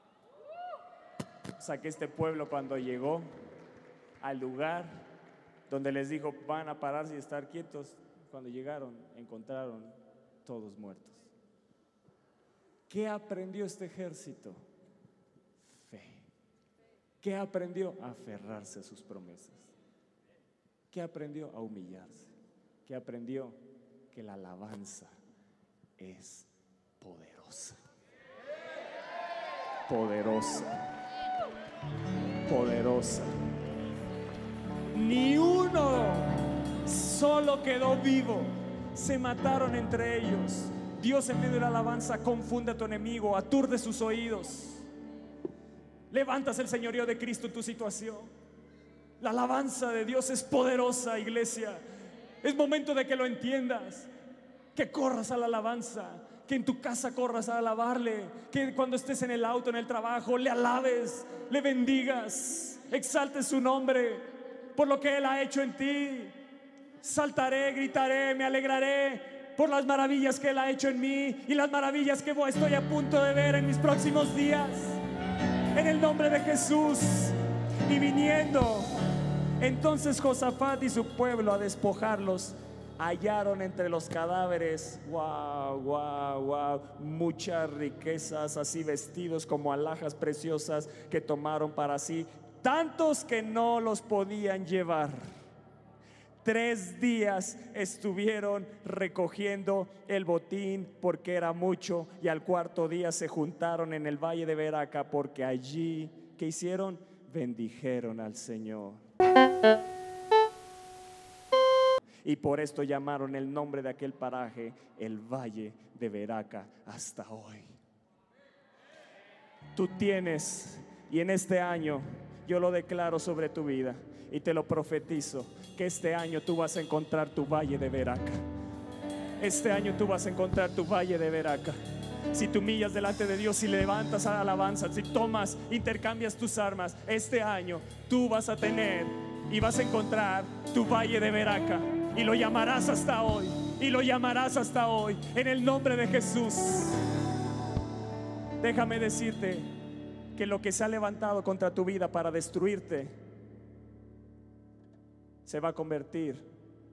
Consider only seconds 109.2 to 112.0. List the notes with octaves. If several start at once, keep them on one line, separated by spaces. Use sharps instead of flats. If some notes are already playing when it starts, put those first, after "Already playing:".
Already playing: F#4
C4
A3
A4
C5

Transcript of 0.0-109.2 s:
O sea que este pueblo cuando llegó al lugar donde les dijo van a pararse y estar quietos, cuando llegaron encontraron todos muertos. ¿Qué aprendió este ejército? Fe. ¿Qué aprendió? A aferrarse a sus promesas. ¿Qué aprendió? A humillarse. ¿Qué aprendió? Que la alabanza es poderosa. Poderosa. Poderosa. Ni uno solo quedó vivo. Se mataron entre ellos. Dios en medio de la alabanza confunde a tu enemigo, aturde sus oídos. Levantas el señorío de Cristo en tu situación. La alabanza de Dios es poderosa, iglesia. Es momento de que lo entiendas. Que corras a la alabanza. Que en tu casa corras a alabarle. Que cuando estés en el auto, en el trabajo, le alabes, le bendigas, exaltes su nombre por lo que Él ha hecho en ti. Saltaré, gritaré, me alegraré por las maravillas que Él ha hecho en mí y las maravillas que estoy a punto de ver en mis próximos días. En el nombre de Jesús. Y viniendo, entonces Josafat y su pueblo a despojarlos hallaron entre los cadáveres, wow, wow, wow, muchas riquezas, así vestidos como alhajas preciosas que tomaron para sí, tantos que no los podían llevar. Tres días estuvieron recogiendo el botín porque era mucho y al cuarto día se juntaron en el valle de Veraca porque allí, ¿qué hicieron? Bendijeron al Señor.